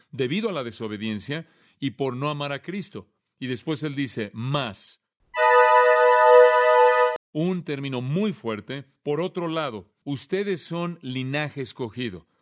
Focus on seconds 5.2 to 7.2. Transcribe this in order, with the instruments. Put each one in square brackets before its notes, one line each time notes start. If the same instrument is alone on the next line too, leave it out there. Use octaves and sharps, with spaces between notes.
[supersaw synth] B4 D#5 A5 B5